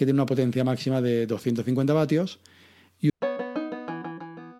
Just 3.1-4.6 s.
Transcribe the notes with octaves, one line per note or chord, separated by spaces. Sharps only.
B3 C#5
B3
D#4
B3
E3
E3
E3
B3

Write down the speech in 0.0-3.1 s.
tiene una potencia máxima de 250 vatios y